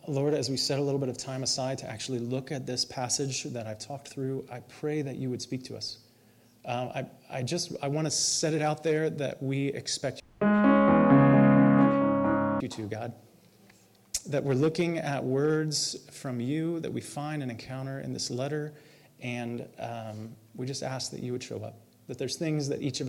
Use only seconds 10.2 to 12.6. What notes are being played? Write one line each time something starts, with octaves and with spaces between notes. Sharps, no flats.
G#3
C#4
E2
C#3
G#3
C#4
C#4
G#2
G#2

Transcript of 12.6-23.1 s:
you to, God. That we're looking at words from you that we find and encounter in this letter, and um, we just ask that you would show up. That there's things that each of